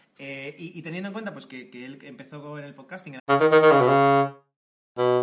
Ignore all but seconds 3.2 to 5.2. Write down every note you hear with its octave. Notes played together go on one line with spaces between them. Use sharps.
C#3
D#3
D#3
D#3
C#3
B2
C#3
B2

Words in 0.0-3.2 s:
Eh, y, y, teniendo en cuenta pues que, que, él empezó en el podcasting el